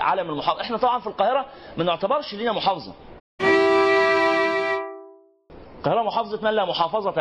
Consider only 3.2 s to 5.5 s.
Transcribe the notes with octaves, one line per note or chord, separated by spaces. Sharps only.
E4 G4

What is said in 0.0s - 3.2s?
علم المحافظة. إحنا طبعا في القاهرة ما نعتبرش لينا محافظة.